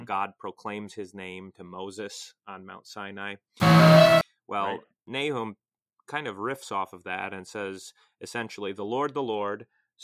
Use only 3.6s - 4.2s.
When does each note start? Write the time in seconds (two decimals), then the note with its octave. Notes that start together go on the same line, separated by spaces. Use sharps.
3.62 E3 C#5
3.79 D#5
3.97 E5